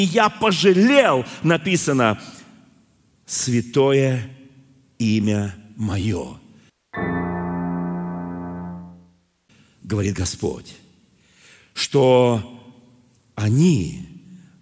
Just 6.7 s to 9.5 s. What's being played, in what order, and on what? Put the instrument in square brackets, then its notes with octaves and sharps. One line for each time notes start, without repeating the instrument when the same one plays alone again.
[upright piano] A#1 F2 A4 C#6 A6 B6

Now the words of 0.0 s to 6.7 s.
я пожалел, написано, святое имя мое,